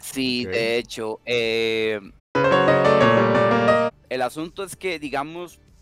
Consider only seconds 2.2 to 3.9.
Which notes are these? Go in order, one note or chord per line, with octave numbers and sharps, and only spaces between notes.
C#3 B4
C5
F#3 C#5
C#3 D#5
A3 D5
A#2 C#5
G3
A#2 D5
A#3
D#5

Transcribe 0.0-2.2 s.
Sí, de hecho. Eh,